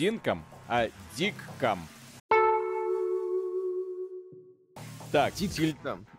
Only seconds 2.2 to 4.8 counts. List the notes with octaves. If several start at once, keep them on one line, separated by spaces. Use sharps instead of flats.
F#4 A4